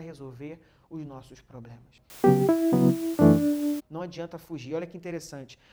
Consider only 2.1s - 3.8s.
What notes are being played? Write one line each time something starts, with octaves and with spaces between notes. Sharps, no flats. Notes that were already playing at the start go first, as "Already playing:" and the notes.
C#3 F#3 B3 G4
E4
C#3 F#3 B3
F#2 E3 A3 D4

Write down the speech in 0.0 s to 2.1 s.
resolver os nossos problemas.